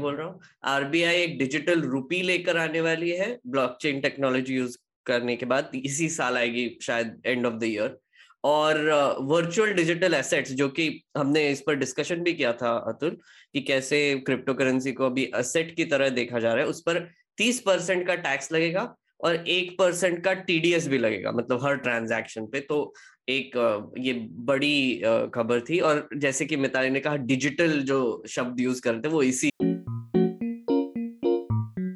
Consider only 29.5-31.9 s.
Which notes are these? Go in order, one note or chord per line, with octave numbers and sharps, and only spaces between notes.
F3 A3 C#4 F#4
A#2
F3 A3 C#4 F#4
A#3
C#4 F4 A#4
A#3
C#4 F4 A#4
A2
F#3